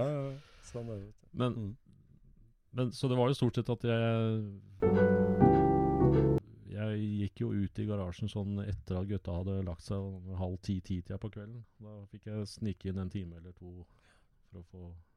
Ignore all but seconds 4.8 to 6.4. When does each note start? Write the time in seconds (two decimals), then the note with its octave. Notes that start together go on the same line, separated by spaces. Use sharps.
4.82 G2 F#3 A4
4.97 B4
5.41 C#2 C#3 E3 G4
6.00 C#2 C#3 E3 F#4
6.16 A4